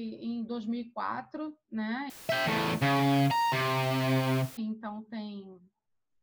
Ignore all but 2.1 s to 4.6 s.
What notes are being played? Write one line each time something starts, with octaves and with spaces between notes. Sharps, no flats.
E5 G5
E2 A3
C#3
A#5
C3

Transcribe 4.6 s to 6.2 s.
Então tem